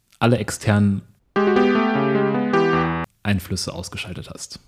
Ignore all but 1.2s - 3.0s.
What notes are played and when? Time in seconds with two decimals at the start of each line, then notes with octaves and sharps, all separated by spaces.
1.36 G#3 G4
1.47 F#4
1.56 B3 G4
1.75 A3
1.95 C#3
2.15 G#3
2.34 B3
2.53 E3 G4
2.73 E2